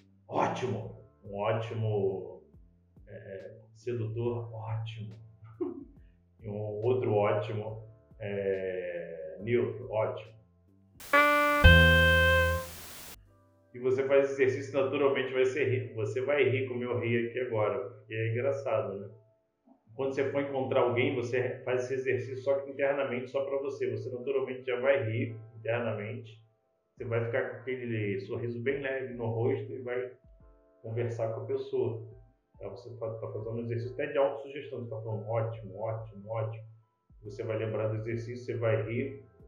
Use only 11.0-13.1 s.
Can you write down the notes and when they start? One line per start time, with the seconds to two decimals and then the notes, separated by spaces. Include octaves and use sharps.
11.13 D4
11.64 E2 C5